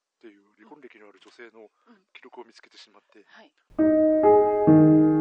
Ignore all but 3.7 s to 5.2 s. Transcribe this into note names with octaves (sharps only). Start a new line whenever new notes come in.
D#4
G#4
D#3